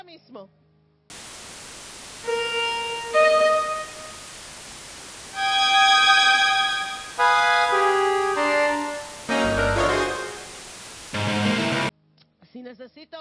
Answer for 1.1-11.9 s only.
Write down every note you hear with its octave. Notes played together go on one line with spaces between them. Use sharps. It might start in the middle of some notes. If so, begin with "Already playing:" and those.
A#4
D#5
G5 D#6 G#6
B4 F5 G#5 B5 D#6
G4 G#4
D4 D5 A5 A#5 C6
F#3 A#3 C#4 D#4
G1
D4 A4 A#4
E2 D3 F4 C#5 D#5
F#4 G#4 C5
G#2
G#2
D#2 A#3
E4 A#4
C#2